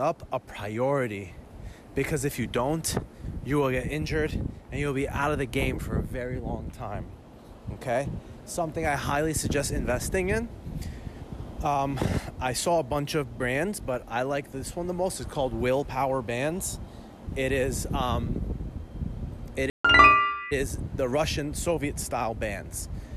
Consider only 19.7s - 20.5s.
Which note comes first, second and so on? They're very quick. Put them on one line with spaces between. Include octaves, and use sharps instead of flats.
F6 F7 B6 D6 D#7